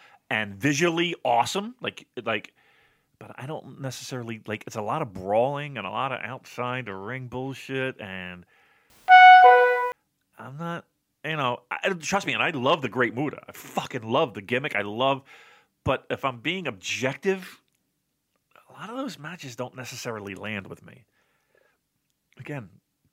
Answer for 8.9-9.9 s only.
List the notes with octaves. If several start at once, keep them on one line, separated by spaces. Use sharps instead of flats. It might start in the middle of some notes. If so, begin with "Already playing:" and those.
F#5
B4